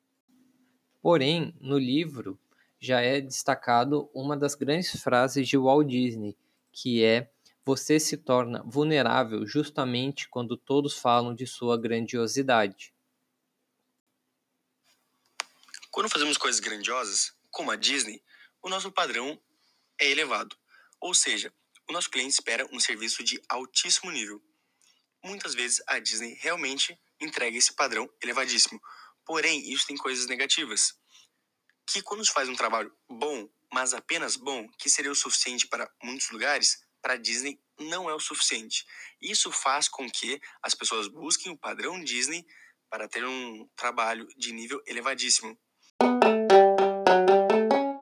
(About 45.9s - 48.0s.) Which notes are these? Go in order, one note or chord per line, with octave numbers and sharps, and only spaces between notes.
B3
A3
G3
G3
F#3
G3
A3
C#4